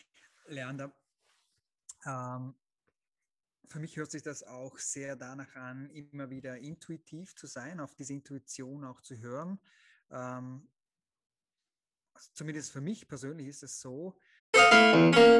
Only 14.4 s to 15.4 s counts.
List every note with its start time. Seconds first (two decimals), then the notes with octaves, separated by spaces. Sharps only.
14.54 A4 C5 D#5 F5
14.71 A3 E4 F5
14.93 E2
15.13 A#3 C#4